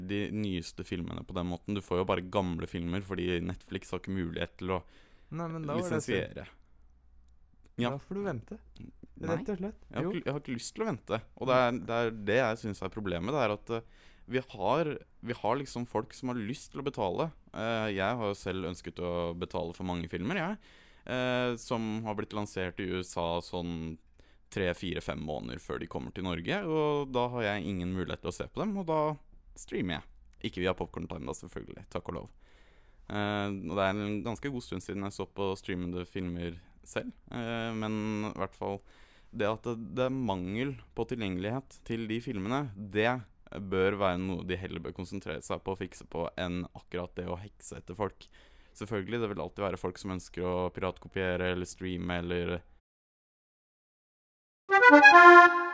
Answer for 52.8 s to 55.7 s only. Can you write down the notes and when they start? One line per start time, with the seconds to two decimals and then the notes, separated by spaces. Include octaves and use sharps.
54.71 G4
54.81 B4
54.92 D4
55.02 G#5
55.12 F4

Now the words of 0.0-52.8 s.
de nyeste filmene på den måten. Du får jo bare gamle filmer, fordi Netflix har ikke mulighet til å Nei, men da var det. Ja. Da får du vente. Rett og slett. Jeg har, ikke, jeg har ikke lyst til å vente. Og det er det, er det jeg syns er problemet. Det er at eh, vi, har, vi har liksom folk som har lyst til å betale. Eh, jeg har jo selv ønsket å betale for mange filmer, jeg. eh, som har blitt lansert i USA sånn tre-fire-fem måneder før de kommer til Norge. Og da har jeg ingen mulighet til å se på dem, og da streamer jeg. Ikke via Popcorn Time, da, selvfølgelig. Takk og lov. Uh, og det er en ganske god stund siden jeg så på streamende filmer selv. uh, men i hvert fall det at det, det er mangel på tilgjengelighet til de filmene, det bør være noe de heller bør konsentrere seg på å fikse på, enn akkurat det å hekse etter folk. Selvfølgelig, det vil alltid være folk som ønsker å piratkopiere eller streame eller